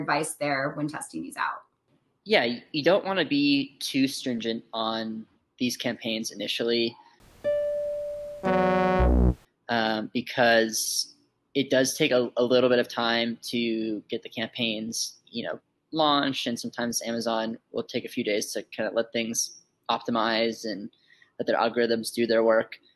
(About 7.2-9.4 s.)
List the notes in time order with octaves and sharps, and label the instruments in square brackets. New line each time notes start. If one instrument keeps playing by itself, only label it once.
[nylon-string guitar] D5
[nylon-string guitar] E2 G2 [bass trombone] F#3
[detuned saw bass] B1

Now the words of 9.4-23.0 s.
um, because it does take a, a little bit of time to get the campaigns, you know, launched, and sometimes Amazon will take a few days to kind of let things optimize and let their algorithms do their work